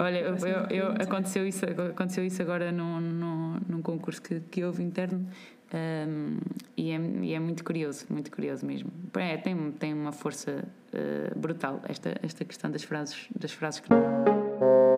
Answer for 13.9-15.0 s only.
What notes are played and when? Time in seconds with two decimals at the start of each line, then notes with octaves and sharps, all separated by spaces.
13.91 C#3 A#3
14.26 G#3
14.61 C3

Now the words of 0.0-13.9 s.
Olha, eu, eu- eu- aconteceu, isso, aconteceu isso agora num, num, num concurso que, que houve interno um, e, é, e é muito curioso, muito curioso mesmo. É, tem, tem uma força uh, brutal esta, esta questão das frases, das frases que